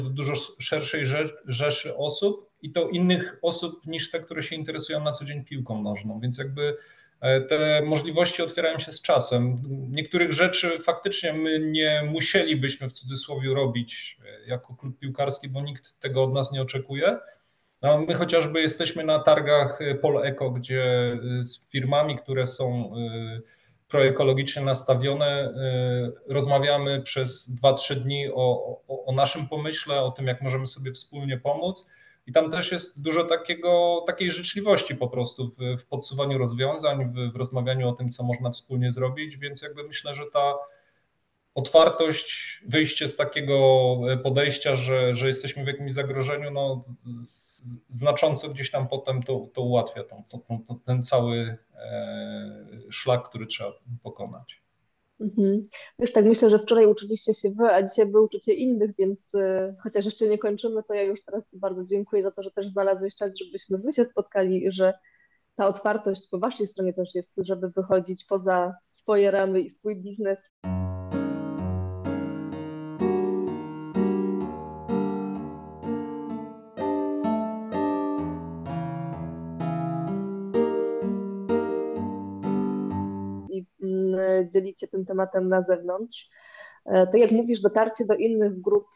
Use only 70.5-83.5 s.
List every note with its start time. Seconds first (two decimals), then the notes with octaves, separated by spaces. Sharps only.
70.64 F#2
71.11 D#3 G#3 C#4
71.58 F#2
72.05 D#3 G#3 C#4
72.52 D#3
72.99 G3 A#3 D4 F#4
73.47 D#3
73.94 G3 A#3 D4 F#4
74.40 D#2
74.88 D3 G3 A#3
75.35 D#2
75.83 D3 G3 A#3
76.30 A3
76.77 D4 G4 C5 D#5
77.24 A3
77.72 D4 G4 C5 D#5
78.18 E2
78.66 C#3 E3
79.13 E2
79.60 C#3 E3
80.07 G3
80.54 A#3 D#4 G4 A#4
81.02 G3
81.49 A#3 D#4 G4 A#4
81.96 G2
82.43 D3 G3 B3
82.90 G2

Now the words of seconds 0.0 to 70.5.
do dużo szerszej rzeszy osób i to innych osób niż te, które się interesują na co dzień piłką nożną. Więc jakby e, te możliwości otwierają się z czasem. Niektórych rzeczy faktycznie my nie musielibyśmy w cudzysłowie robić e, jako klub piłkarski, bo nikt tego od nas nie oczekuje. No, my chociażby jesteśmy na targach Pol Eco, gdzie z firmami, które są proekologicznie nastawione. Rozmawiamy przez 2-3 dni o, o, o, naszym pomyśle, o tym, jak możemy sobie wspólnie pomóc. I tam też jest dużo takiego, takiej życzliwości po prostu w, w podsuwaniu rozwiązań, w, w rozmawianiu o tym, co można wspólnie zrobić, więc jakby myślę, że ta otwartość, wyjście z takiego podejścia, że, że jesteśmy w jakimś zagrożeniu, no, znacząco gdzieś tam potem to, to ułatwia tą, tą, ten cały e, szlak, który trzeba pokonać. Mhm. Wiesz, tak myślę, że wczoraj uczyliście się wy, a dzisiaj wy uczycie innych, więc y, chociaż jeszcze nie kończymy, to ja już teraz Ci bardzo dziękuję za to, że też znalazłeś czas, żebyśmy wy się spotkali i że ta otwartość po Waszej stronie też jest, żeby wychodzić poza swoje ramy i swój biznes